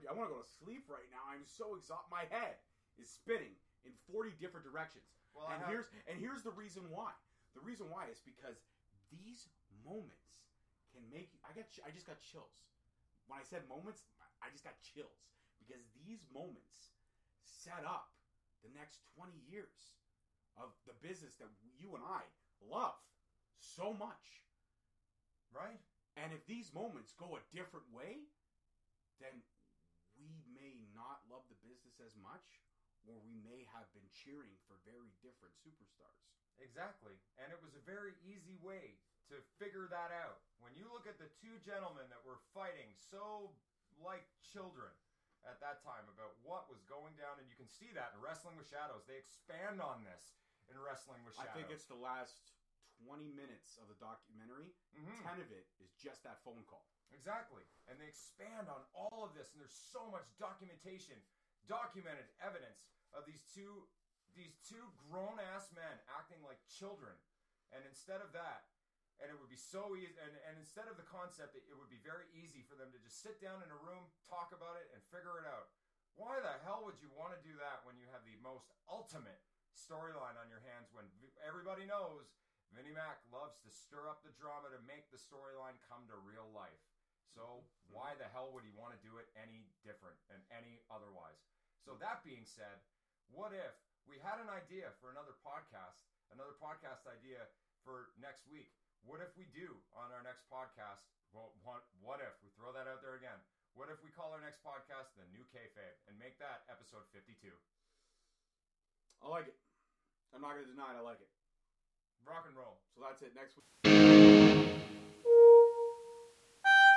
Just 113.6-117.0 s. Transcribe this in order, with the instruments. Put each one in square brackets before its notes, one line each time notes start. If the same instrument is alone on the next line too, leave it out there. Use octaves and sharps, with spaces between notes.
[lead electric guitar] E2 D#3 [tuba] G#2
[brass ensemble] A#4
[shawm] G5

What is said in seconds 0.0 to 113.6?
I want to go to sleep right now. I'm so exhausted. My head is spinning in 40 different directions. Well, and have- here's and here's the reason why. The reason why is because these moments can make you. I got. I just got chills when I said moments. I just got chills because these moments set up the next 20 years of the business that you and I love so much. right? And if these moments go a different way, then we may not love the business as much, or we may have been cheering for very different superstars. Exactly. And it was a very easy way to figure that out. When you look at the two gentlemen that were fighting so like children at that time about what was going down, and you can see that in Wrestling with Shadows. They expand on this in Wrestling with Shadows. I think it's the last 20 minutes of the documentary. Mhm. 10 of it is just that phone call. Exactly. And they expand on all of this and there's so much documentation, documented evidence of these two these two grown ass men acting like children. And instead of that, and it would be so easy and, and instead of the concept that it would be very easy for them to just sit down in a room, talk about it, and figure it out. Why the hell would you want to do that when you have the most ultimate storyline on your hands when v- everybody knows Vinnie Mac loves to stir up the drama to make the storyline come to real life. So mm-hmm. why the hell would he want to do it any different and any otherwise? So that being said, what if we had an idea for another podcast, another podcast idea for next week? What if we do on our next podcast? Well, what, what if we throw that out there again? What if we call our next podcast the New Kayfabe and make that episode 52? I like it. I'm not going to deny it. I like it. Rock and roll. So that's it. Next